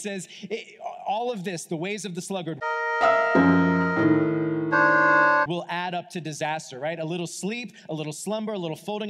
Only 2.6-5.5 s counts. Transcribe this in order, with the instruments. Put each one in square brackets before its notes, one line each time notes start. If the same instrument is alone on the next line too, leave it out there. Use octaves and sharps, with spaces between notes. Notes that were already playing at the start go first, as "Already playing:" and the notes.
[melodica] A#4 D#5
[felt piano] E5 F5 E6
F#2 F3
A2 D#3
[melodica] D4 C5 C#5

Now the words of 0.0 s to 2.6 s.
says it, all of this, the ways of the sluggard,